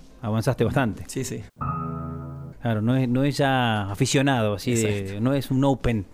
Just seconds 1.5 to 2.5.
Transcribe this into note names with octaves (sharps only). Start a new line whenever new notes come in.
E2 C#3 A3 D#6 E6